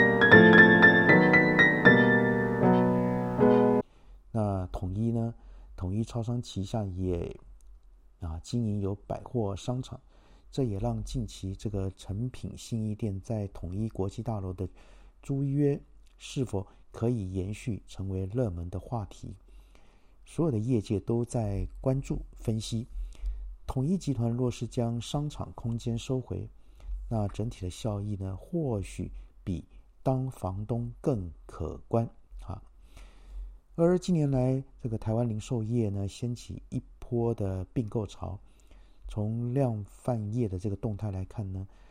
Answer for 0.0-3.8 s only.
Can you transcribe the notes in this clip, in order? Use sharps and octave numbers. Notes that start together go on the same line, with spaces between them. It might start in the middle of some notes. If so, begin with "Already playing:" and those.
Already playing: B2 G3 A#3 A#6
G#6
A2 F3 A3 A6
G#6
A6
A6
D#3 F#3 B3 B6
B6
A#6
B2 G3 A#3 A6
B2 F#3 B3
B2 G#3 B3